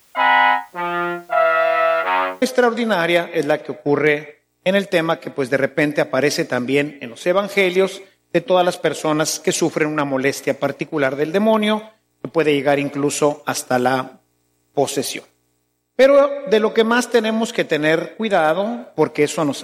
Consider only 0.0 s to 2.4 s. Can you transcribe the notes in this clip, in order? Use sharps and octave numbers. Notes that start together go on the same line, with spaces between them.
C4 D#5 F#5 G#5 A#5 B5
F3
E3 E5 F5
F#2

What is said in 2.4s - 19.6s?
extraordinaria es la que ocurre en el tema que pues de repente aparece también en los evangelios de todas las personas que sufren una molestia particular del demonio, que puede llegar incluso hasta la posesión. Pero de lo que más tenemos que tener cuidado, porque eso nos